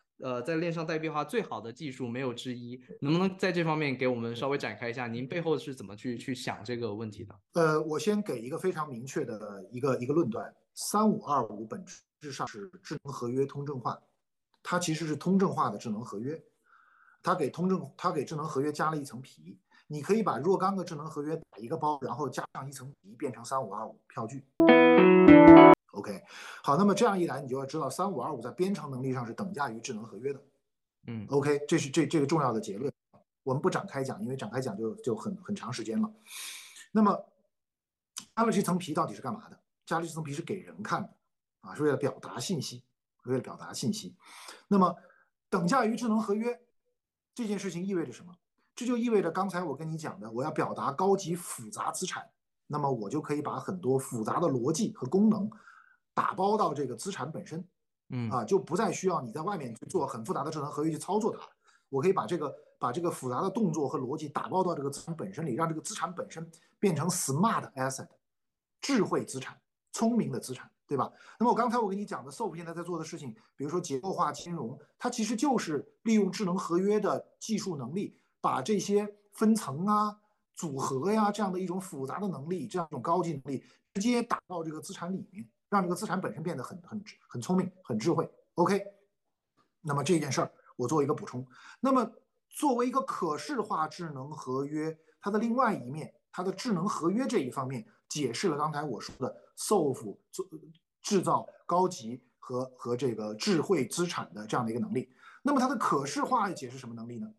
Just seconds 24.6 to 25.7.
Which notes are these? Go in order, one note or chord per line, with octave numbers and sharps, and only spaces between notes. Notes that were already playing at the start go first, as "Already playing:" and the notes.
Already playing: E4
B3
F#3
E3 D4
E4
F#4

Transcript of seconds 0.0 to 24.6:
呃，在链上代币化最好的技术没有之一，能不能在这方面给我们稍微展开一下？您背后是怎么去去想这个问题的？呃，我先给一个非常明确的一个一个论断：三五二五本质上是智能合约通证化，它其实是通证化的智能合约，它给通证它给智能合约加了一层皮。你可以把若干个智能合约打一个包，然后加上一层皮，变成三五二五票据。